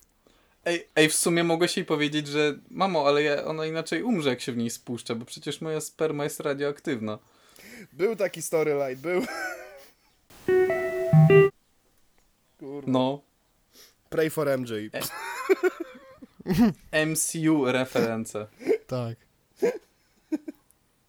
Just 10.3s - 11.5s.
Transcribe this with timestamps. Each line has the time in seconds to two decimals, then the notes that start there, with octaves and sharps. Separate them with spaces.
10.48 F#4
10.70 E5
11.13 D#3
11.30 G4